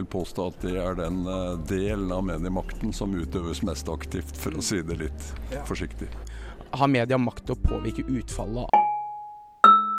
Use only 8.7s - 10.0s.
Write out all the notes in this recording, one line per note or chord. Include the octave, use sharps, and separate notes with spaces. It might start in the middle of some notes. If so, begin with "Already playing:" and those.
G#5
E6